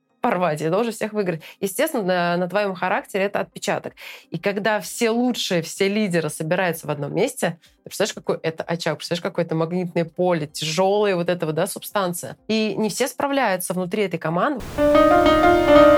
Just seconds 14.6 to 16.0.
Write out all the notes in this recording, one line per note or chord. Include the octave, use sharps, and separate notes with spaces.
D4
D#4
F4
D#4
F4
D4
D#4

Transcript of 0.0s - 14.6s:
порвать, я должен всех выиграть. Естественно, на, на твоем характере это отпечаток. И когда все лучшие, все лидеры собираются в одном месте, ты представляешь, какой это очаг, представляешь, какое это магнитное поле, тяжелая вот этого, да, субстанция. И не все справляются внутри этой команды.